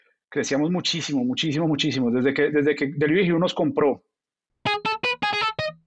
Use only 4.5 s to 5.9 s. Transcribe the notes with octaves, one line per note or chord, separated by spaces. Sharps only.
G#4
A4
B4
G#4
G#4
A4
D#5